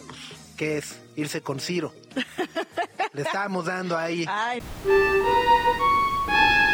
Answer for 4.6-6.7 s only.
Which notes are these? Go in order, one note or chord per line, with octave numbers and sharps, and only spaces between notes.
G4 A5
B4 A#5
C#6
G#5 A5